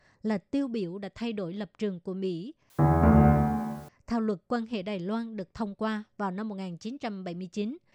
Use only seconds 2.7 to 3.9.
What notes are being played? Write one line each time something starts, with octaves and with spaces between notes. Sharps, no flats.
E2 E3
D2 D3